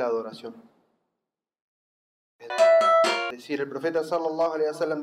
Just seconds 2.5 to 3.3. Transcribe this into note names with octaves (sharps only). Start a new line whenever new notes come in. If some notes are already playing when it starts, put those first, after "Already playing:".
Already playing: F#4 B4 D5
E5
E5
F4 A#4 C#5 F5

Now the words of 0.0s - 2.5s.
la adoración. Es